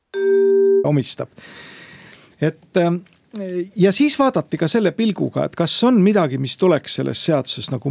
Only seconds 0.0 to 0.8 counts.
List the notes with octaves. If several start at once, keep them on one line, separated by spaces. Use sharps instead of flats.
A#3 G4